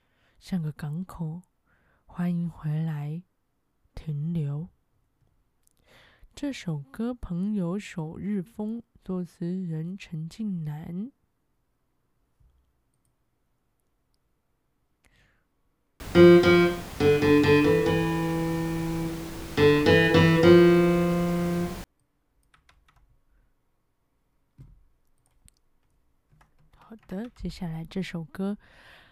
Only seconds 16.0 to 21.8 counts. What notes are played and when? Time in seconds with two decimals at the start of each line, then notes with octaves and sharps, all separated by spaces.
16.15 F3
16.43 F3
17.00 D3
17.22 D3
17.43 D3
17.64 E3
17.86 E3
19.57 D3
19.86 E3
20.14 E3
20.43 F3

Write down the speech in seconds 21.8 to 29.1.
好的，接下来这首歌，